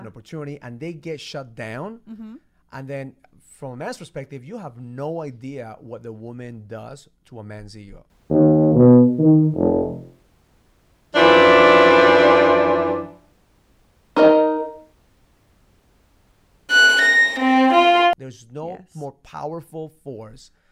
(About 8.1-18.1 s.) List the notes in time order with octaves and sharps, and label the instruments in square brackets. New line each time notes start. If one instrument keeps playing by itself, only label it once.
[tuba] D#2
B2
D#3
F1
[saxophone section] F#2 E3 F3 D4 E4 D5
[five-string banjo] D#4 A#4 D#5
[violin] F#6
A#6
C4
F4